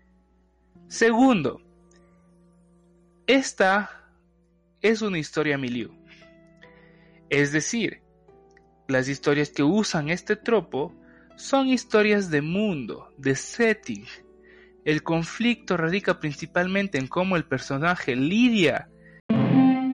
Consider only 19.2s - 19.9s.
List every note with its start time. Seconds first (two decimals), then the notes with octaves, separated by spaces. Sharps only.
19.30 A3
19.36 C3
19.41 D3
19.47 F3
19.52 C4